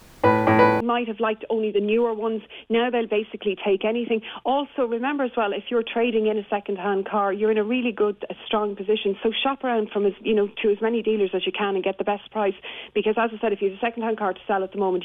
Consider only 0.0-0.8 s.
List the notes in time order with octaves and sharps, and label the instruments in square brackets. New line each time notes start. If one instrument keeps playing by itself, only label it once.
[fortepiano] A2 B4
A2
B4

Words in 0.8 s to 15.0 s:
might have liked only the newer ones. Now they'll basically take anything. Also, remember as well, if you're trading in a second-hand car, you're in a really good, strong position. So shop around from as you know to as many dealers as you can and get the best price. Because as I said, if you have a second-hand car to sell at the moment,